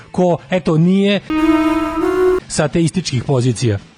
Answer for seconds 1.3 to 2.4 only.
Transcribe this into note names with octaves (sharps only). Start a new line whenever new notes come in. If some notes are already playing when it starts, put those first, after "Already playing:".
Already playing: D#4
E4
F4 F#4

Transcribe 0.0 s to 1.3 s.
ko, eto, nije